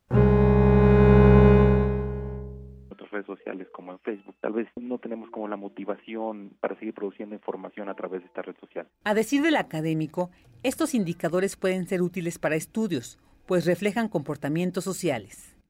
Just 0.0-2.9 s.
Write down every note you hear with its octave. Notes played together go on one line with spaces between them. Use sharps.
C2 G#3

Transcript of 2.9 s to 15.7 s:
otras redes sociales, como en Facebook, tal vez no tenemos como la motivación para seguir produciendo información a través de esta red social. A decir del académico, estos indicadores pueden ser útiles para estudios, pues reflejan comportamientos sociales.